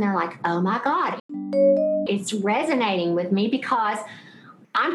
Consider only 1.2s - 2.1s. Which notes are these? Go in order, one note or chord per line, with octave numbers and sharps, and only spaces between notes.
G3 B3 D4
C#5
D#5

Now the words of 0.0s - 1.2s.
they're like, oh my God,